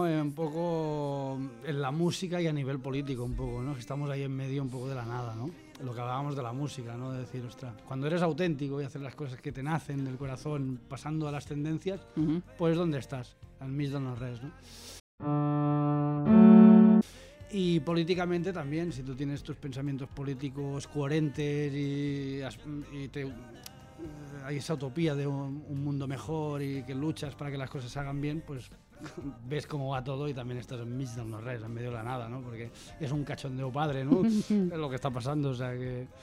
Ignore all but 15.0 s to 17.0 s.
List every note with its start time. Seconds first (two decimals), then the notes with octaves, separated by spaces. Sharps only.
15.21 D3
16.26 F#3 A3